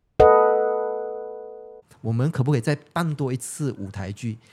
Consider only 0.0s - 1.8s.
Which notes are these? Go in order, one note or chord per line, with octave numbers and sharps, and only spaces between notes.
A4 B4 D#5 F#5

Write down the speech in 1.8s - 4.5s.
我们可不可以再办多一次舞台剧？